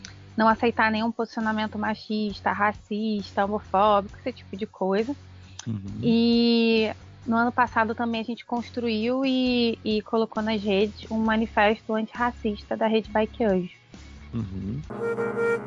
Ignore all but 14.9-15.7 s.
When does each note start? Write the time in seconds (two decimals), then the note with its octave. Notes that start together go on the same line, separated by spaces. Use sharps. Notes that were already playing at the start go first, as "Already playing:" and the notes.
Already playing: C2 A#2 G#3
14.99 A#4
15.17 C2 A#2 G#3 A#4
15.35 A#4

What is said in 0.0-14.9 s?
não aceitar nenhum posicionamento machista, racista, homofóbico, esse tipo de coisa. Uhum. E no ano passado também a gente construiu e, e colocou nas redes um manifesto antirracista da Rede Bike Anjo. Uhum.